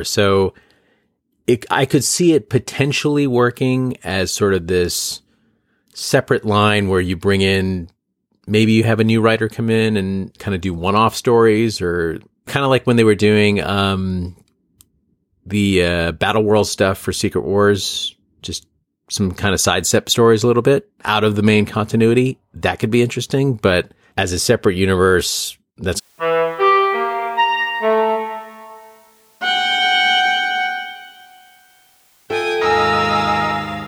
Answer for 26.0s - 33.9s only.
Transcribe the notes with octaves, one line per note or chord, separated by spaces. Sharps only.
E3
G4
A#3
A#5
A3
F#5 G5
F4 A4 E5 G5 G#5 D#6
D#2 G#2 A#4 D#5 F5 G#5 E6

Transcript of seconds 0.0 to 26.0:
So it, I could see it potentially working as sort of this separate line where you bring in, maybe you have a new writer come in and kind of do one-off stories or kind of like when they were doing, um, the, uh, Battle World stuff for Secret Wars, just some kind of sidestep stories a little bit out of the main continuity. That could be interesting, but as a separate universe, that's